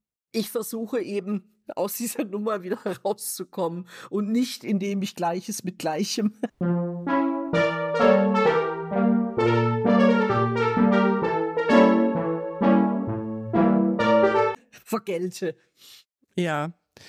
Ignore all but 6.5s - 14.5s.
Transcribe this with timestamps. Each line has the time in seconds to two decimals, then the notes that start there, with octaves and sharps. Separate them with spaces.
6.61 F3
7.07 C#4 E4
7.53 E3 A#4 D5
7.94 A#4
7.99 G3 A#3 A4 C#5
8.34 A4
8.45 E3 G4 A#4
8.91 G3 A#3
9.37 A#2 A4
9.46 A#4
9.53 A4
9.84 G3 A#3 D5
9.98 C#5
10.08 A#4
10.19 A4
10.29 A#2 G4
10.55 A#4
10.61 A4
10.77 G3 A#3
10.91 G4 A#4
11.22 E3 A4
11.57 A#4
11.68 G3 A#3 C#4 E4 A4 C#5
12.15 E3
12.61 G3 A#3 C#4 E4
13.07 A2
13.53 E3 G3 A#3 E4
13.99 A2 A#4 D5
14.23 G4
14.34 A4